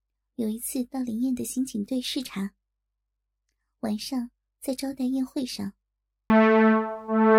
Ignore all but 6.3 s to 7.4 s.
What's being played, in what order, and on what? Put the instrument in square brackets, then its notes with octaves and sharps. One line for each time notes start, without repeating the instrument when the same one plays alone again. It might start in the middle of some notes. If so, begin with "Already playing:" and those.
Already playing: [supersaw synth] A3
A3